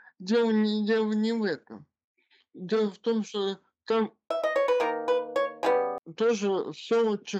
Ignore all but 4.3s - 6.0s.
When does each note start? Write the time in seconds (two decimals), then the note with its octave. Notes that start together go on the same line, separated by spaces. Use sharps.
4.30 E5
4.44 D#5
4.56 C#5
4.68 B4
4.80 D#3 A#3 A#4
5.08 B4
5.36 C#5
5.63 C#3 G3 B3